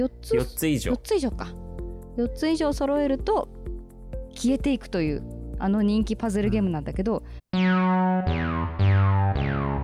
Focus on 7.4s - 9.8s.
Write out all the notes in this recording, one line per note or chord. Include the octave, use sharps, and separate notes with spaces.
F#3
E2
G2
C#2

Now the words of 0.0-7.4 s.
4つ？4つ以上4。つ以上か 4つ以上揃えると 消えていくというあの人気パズルゲームなんだけど、